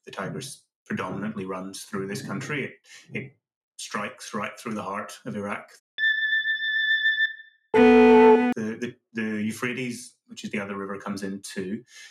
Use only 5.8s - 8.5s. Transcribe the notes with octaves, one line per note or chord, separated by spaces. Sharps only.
A6
B3 A4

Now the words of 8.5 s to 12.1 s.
The, the, the Euphrates, which is the other river, comes in too.